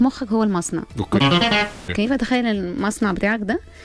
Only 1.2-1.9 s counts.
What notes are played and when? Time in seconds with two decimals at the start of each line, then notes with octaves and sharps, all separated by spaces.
1.21 C#3
1.31 F3
1.41 A#3
1.51 G#3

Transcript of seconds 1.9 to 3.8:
أوكي؟ فتخيل المصنع بتاعك ده